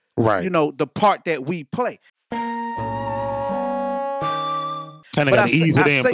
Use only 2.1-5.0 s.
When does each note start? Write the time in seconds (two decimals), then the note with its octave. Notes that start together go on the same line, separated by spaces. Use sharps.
2.32 A#3 A#5
2.77 B1 A2 A#3 C#4
3.49 G3 A3 B3
4.22 D#3 D6